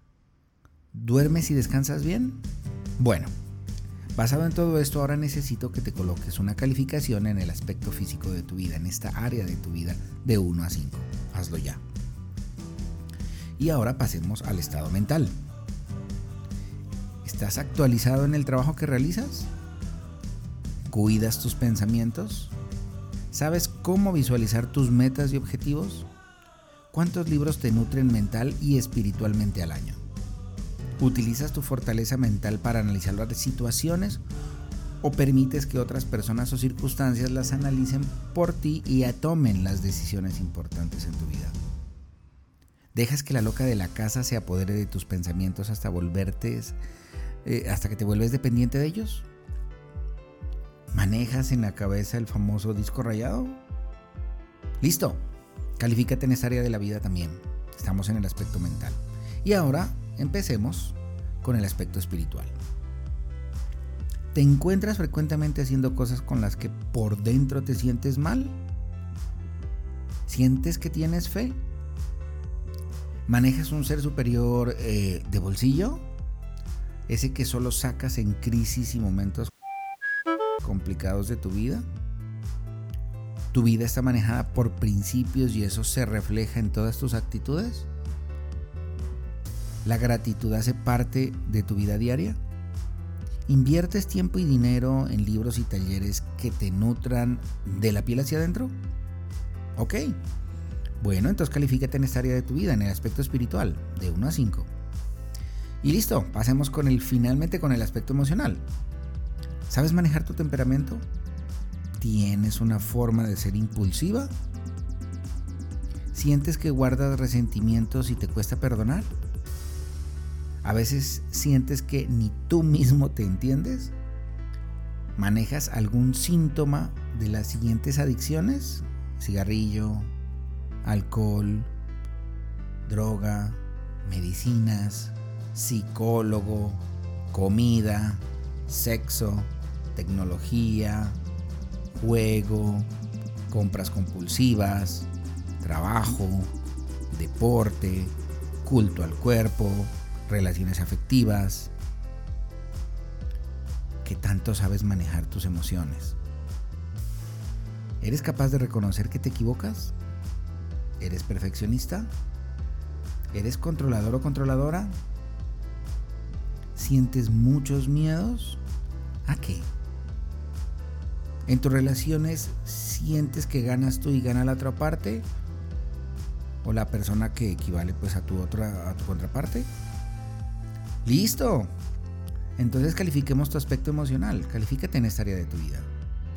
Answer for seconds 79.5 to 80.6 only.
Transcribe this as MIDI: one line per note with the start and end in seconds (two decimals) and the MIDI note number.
79.63 79.94 79
80.02 80.21 92
80.26 80.34 64
80.26 80.56 73
80.39 80.57 69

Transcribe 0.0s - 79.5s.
¿Duermes y descansas bien? Bueno, basado en todo esto, ahora necesito que te coloques una calificación en el aspecto físico de tu vida, en esta área de tu vida, de 1 a 5. Hazlo ya. Y ahora pasemos al estado mental. ¿Estás actualizado en el trabajo que realizas? ¿Cuidas tus pensamientos? ¿Sabes cómo visualizar tus metas y objetivos? ¿Cuántos libros te nutren mental y espiritualmente al año? ¿Utilizas tu fortaleza mental para analizar las situaciones o permites que otras personas o circunstancias las analicen por ti y tomen las decisiones importantes en tu vida? ¿Dejas que la loca de la casa se apodere de tus pensamientos hasta volverte eh, hasta que te vuelves dependiente de ellos? ¿Manejas en la cabeza el famoso disco rayado? Listo. Califícate en esta área de la vida también. Estamos en el aspecto mental. Y ahora empecemos con el aspecto espiritual. ¿Te encuentras frecuentemente haciendo cosas con las que por dentro te sientes mal? ¿Sientes que tienes fe? ¿Manejas un ser superior eh, de bolsillo? ¿Ese que solo sacas en crisis y momentos